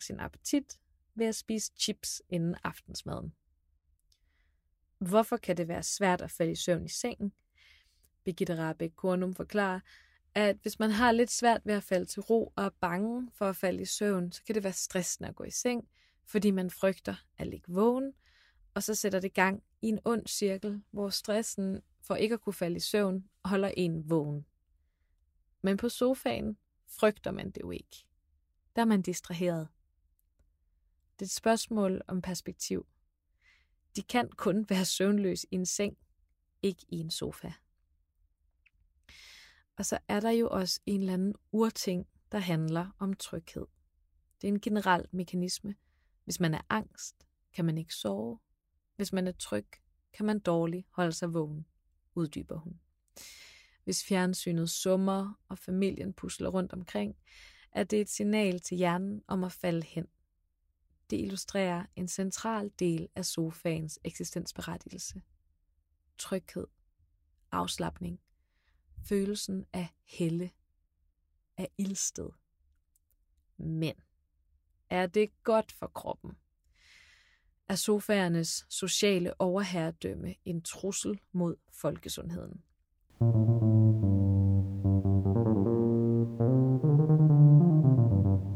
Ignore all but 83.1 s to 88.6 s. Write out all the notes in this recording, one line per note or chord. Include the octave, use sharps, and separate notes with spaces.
A#2
A2
A#2
A2
G2
G2
G2
G2
A#2
A2
G2
A#2
A#2
C3
D#3
D3
D#3
D#3
D#3
D3
F3
D#3
C3
A#2
G2
G2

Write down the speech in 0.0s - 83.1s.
sin appetit ved at spise chips inden aftensmaden. Hvorfor kan det være svært at falde i søvn i sengen? Birgitte Rabeck Kornum forklarer, at hvis man har lidt svært ved at falde til ro og er bange for at falde i søvn, så kan det være stressende at gå i seng, fordi man frygter at ligge vågen, og så sætter det gang i en ond cirkel, hvor stressen for ikke at kunne falde i søvn holder en vågen. Men på sofaen frygter man det jo ikke. Der er man distraheret. Det er et spørgsmål om perspektiv. De kan kun være søvnløs i en seng, ikke i en sofa. Og så er der jo også en eller anden urting, der handler om tryghed. Det er en generel mekanisme. Hvis man er angst, kan man ikke sove. Hvis man er tryg, kan man dårligt holde sig vågen, uddyber hun. Hvis fjernsynet summer og familien pusler rundt omkring, er det et signal til hjernen om at falde hen. Det illustrerer en central del af sofaens eksistensberettigelse. Tryghed, afslappning, følelsen af helle, af ildsted. Men er det godt for kroppen? Er sofaernes sociale overherredømme en trussel mod folkesundheden?